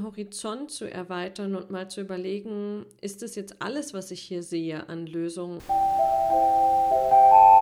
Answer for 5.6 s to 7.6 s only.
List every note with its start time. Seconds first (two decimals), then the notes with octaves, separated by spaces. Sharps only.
5.69 E4 G4 D5 G5
5.99 E5
6.30 E4 C5 G5
6.90 G4 C5 E5
7.11 G5
7.31 A5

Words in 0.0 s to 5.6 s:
Horizont zu erweitern und mal zu überlegen, ist das jetzt alles, was ich hier sehe an Lösungen